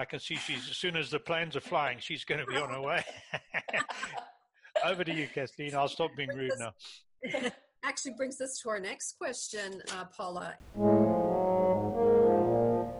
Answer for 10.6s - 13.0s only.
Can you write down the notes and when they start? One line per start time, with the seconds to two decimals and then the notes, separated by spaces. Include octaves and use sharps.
10.76 A2 G#3
10.99 F3
11.23 F#3
11.46 G#2
11.69 G#2 G#3
11.92 G#2 A#3
12.16 F3
12.39 A#2
12.62 F3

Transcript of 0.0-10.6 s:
I can see she's as soon as the planes are flying, she's going to be on her way. Over to you, Kathleen. I'll stop being rude now. Actually, brings us to our next question, uh, Paula.